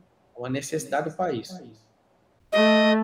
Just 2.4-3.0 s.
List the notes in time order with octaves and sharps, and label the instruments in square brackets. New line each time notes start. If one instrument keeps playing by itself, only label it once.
[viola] A3 [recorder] D#5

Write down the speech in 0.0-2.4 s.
uma necessidade do país.